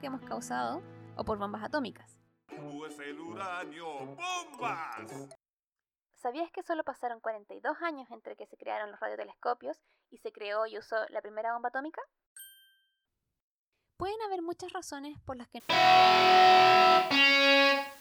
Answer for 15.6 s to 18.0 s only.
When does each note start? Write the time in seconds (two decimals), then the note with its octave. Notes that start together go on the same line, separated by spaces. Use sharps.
15.70 E4 F#4
17.11 C#4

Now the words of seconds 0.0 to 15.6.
hemos causado o por bombas atómicas. el uranio! ¡Bombas! ¿Sabías que solo pasaron 42 años entre que se crearon los radiotelescopios y se creó y usó la primera bomba atómica? Pueden haber muchas razones por las que